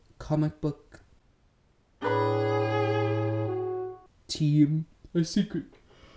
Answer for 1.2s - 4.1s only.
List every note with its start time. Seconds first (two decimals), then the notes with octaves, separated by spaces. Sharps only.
2.02 A2 D4 G#4 B4 B5
3.48 F#4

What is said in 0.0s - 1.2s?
comic book